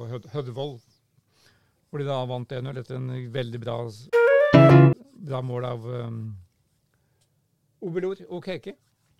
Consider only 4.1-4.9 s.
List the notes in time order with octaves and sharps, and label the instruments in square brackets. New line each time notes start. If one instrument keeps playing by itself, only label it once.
[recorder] A#4
C#5
D5
[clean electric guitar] C#3 E3 [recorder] E5
[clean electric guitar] C#3 E3 [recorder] F4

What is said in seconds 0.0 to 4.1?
Hød Hødvold. Hvor de da vant 1-0 etter en veldig bra,